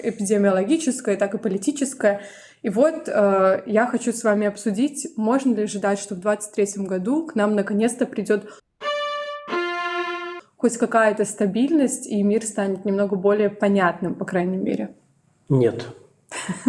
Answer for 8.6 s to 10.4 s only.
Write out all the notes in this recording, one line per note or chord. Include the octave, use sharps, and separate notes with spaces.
D5
F4